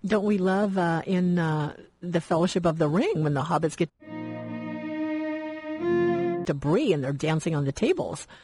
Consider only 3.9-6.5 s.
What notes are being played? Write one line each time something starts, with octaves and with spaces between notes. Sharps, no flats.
A#2 F3 A#3 D#4
D#4
F#2 C#3 F3 A#3 F4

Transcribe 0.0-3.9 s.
Don't we love uh, in uh, the Fellowship of the Ring when the hobbits get